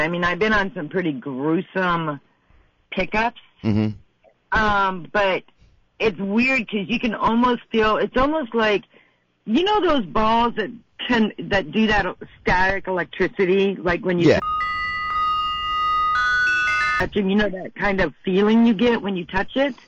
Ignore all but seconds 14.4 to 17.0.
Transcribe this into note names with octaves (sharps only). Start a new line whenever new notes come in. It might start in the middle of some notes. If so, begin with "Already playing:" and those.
D#6
B6
D#6
F#6
E7
C7
A6